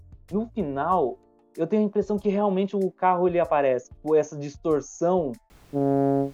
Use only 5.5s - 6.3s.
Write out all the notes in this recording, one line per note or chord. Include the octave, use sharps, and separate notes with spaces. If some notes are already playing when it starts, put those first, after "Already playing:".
C#3